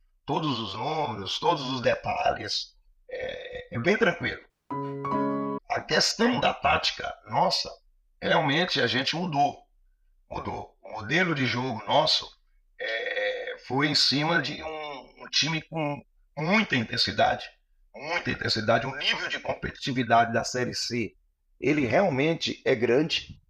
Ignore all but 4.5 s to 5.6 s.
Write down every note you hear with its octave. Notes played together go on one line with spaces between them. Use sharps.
C#3 B5
C#6
G#3 C#4 B5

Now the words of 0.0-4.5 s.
todos os números, todos os detalhes. É, é, bem tranquilo.